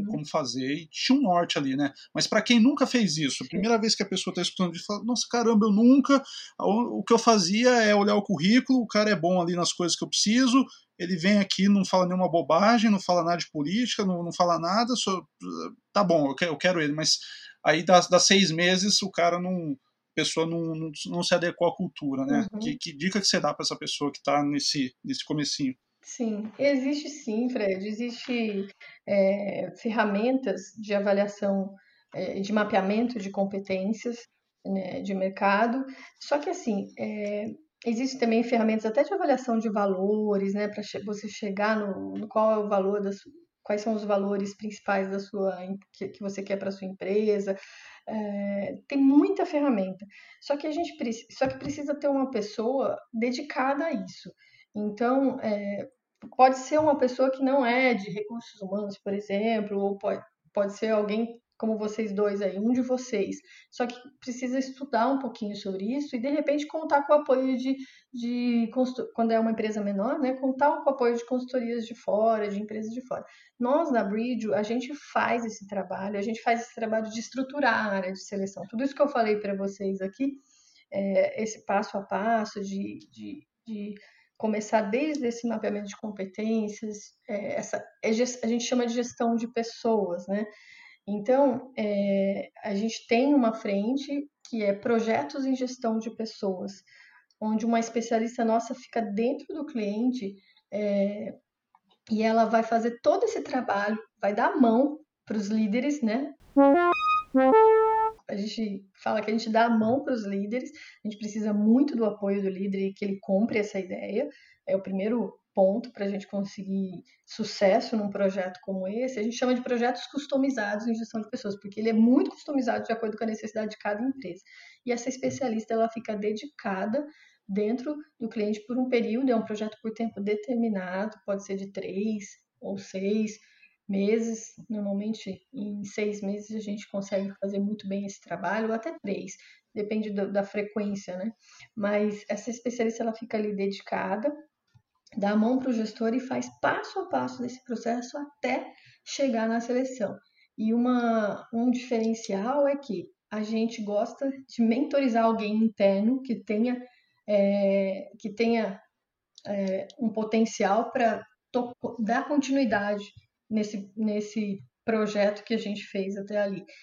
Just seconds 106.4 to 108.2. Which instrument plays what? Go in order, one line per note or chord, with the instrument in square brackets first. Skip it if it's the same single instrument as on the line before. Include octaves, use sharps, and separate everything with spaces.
[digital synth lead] C#4
F4
D#6
C4
A4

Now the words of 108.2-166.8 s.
A gente fala que a gente dá a mão para os líderes, a gente precisa muito do apoio do líder e que ele compre essa ideia. É o primeiro ponto para a gente conseguir sucesso num projeto como esse, a gente chama de projetos customizados em gestão de pessoas, porque ele é muito customizado de acordo com a necessidade de cada empresa. E essa especialista ela fica dedicada dentro do cliente por um período, é um projeto por tempo determinado, pode ser de três ou seis meses. Normalmente, em seis meses, a gente consegue fazer muito bem esse trabalho, ou até três, depende do, da frequência, né? Mas essa especialista ela fica ali dedicada dá a mão para o gestor e faz passo a passo desse processo até chegar na seleção. E uma, um diferencial é que a gente gosta de mentorizar alguém interno que tenha, é, que tenha é, um potencial para dar continuidade nesse, nesse projeto que a gente fez até ali.